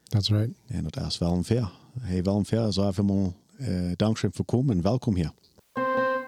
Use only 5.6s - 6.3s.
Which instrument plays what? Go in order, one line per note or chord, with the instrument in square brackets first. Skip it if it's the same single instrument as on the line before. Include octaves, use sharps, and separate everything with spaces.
[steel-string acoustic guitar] C4 [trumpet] C5
[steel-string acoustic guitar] C4